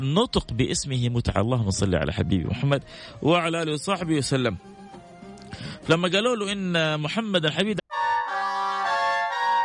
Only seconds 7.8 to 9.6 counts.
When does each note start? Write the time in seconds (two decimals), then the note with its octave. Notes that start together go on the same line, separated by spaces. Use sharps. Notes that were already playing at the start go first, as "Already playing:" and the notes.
7.91 B4 C#5 D5 A5 A#5 C#6
8.26 G3 C#4 G4
8.84 C#5 F5 A5
9.30 B4 C#5 G5 A#5